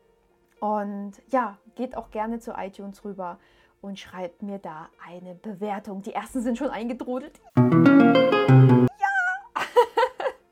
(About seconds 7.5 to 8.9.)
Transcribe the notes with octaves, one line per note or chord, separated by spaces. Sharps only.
B2
E3
C#4
A#3
C5
G#4
C3
B2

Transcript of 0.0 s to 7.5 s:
Und ja, geht auch gerne zu iTunes rüber und schreibt mir da eine Bewertung. Die ersten sind schon eingedrudelt.